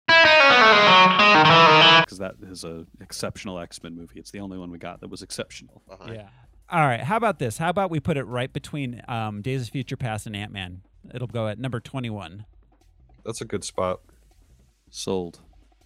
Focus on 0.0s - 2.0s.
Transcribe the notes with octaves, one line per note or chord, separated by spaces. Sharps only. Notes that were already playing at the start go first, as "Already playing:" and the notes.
E4
D#4
C#4
B3
A3
G#3
F#3
G#3
D#3
D#3
E3
D#3
E3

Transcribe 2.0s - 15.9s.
because that is a exceptional X Men movie. It's the only one we got that was exceptional. Behind. Yeah. All right. How about this? How about we put it right between um, Days of Future Past and Ant Man? It'll go at number 21. That's a good spot. Sold.